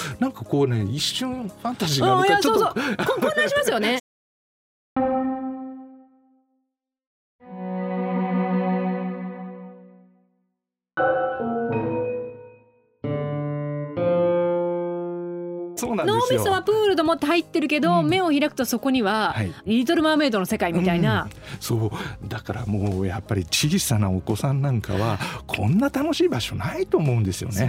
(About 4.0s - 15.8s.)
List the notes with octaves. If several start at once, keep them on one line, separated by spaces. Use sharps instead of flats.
C4
F#3 B3
C5 F#5 G5 E6 F#6
A#3
A2 A#5 D#7
B4
D3
F3